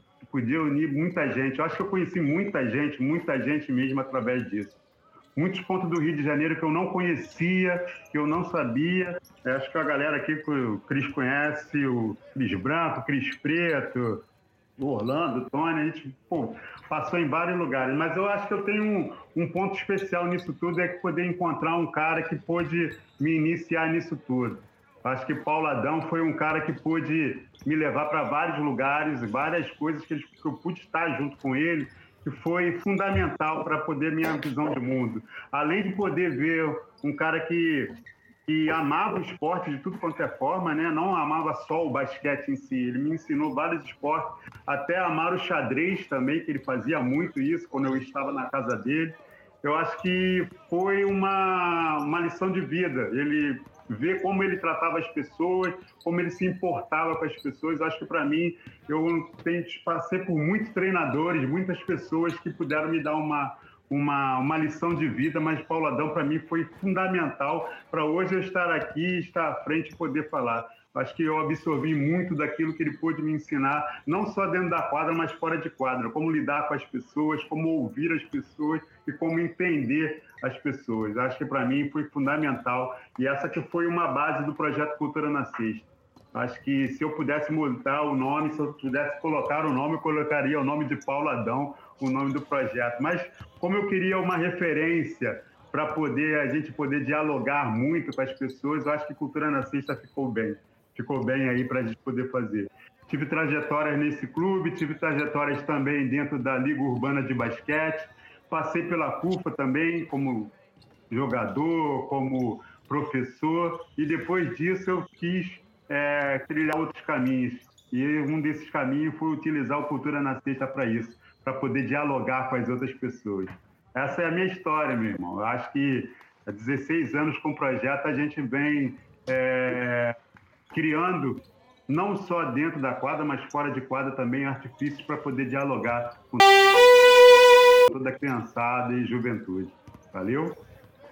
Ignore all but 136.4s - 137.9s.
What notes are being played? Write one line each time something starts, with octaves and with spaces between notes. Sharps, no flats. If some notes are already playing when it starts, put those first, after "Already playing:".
Already playing: G4
B4